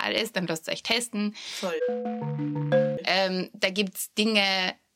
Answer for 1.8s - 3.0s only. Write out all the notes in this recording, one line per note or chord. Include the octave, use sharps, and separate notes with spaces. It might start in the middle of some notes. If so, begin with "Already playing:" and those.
Already playing: B4
A3
A3
D3
D4
D3
A3 C5